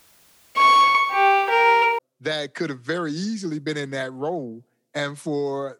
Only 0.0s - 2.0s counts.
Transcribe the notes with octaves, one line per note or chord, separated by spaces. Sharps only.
C#6
G4
A#4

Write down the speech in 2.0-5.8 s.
that could have very easily been in that role. And for